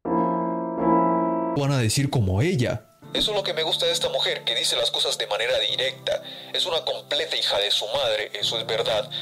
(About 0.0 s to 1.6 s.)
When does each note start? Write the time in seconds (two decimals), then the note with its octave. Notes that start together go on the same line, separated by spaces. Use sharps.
0.05 F3 A#3 C#4 E4
0.78 F3 A#3 C#4 E4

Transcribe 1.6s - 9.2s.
van a decir como ella. Eso es lo que me gusta de esta mujer, que dice las cosas de manera directa. Es una completa hija de su madre, eso es verdad.